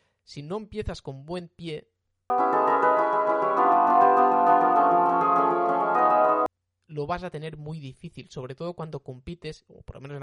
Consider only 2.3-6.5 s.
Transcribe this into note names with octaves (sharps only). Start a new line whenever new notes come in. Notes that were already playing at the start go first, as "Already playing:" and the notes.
Already playing: B3 G4
C#4 E4
G#3 A4
C#4 E4 A#4
G#3 B4
C#4 E4
G#3
C#4 E4
G3 C#5
B3 D4 F4
G3
B3 D4 F4
G3 C5
B3 D4 F4
G3
B3 D4 F4
F3 A#4
A3 C#4
F3
A3 C#4
F3 G#4
A3 C#4
F3
A3 C#4
G#3
B3 D#4 D#5
G#3 E5
B3 D#4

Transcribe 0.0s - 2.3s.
si no empiezas con buen pie,